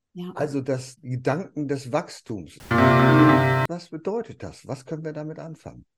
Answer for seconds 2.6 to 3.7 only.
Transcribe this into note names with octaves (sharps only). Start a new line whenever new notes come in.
A#2
C3
A#2
C3
D#3
D3
C3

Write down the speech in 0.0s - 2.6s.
Ja. Also das Gedanken des Wachstums.